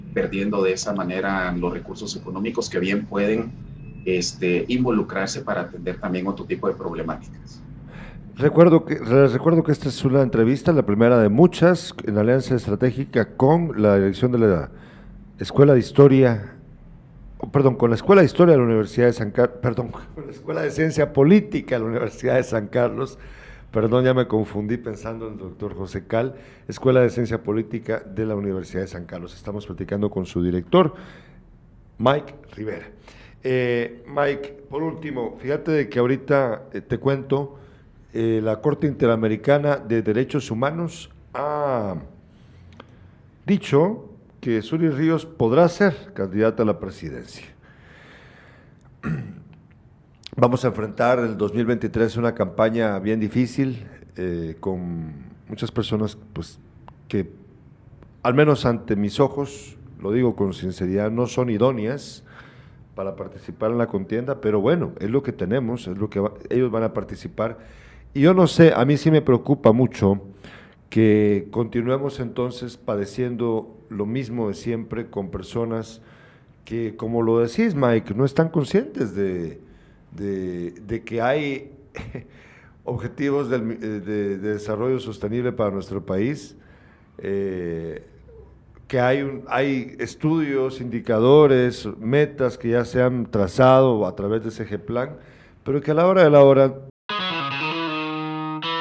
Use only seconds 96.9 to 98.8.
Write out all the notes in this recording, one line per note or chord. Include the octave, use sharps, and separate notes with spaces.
G#3
F#3
E3
C#3
C#3
D#3
E3
D#3
E3